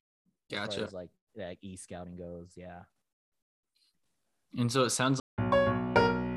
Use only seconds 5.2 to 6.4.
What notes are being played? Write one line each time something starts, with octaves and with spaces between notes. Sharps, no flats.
B1
C#5
B1
B1 A#4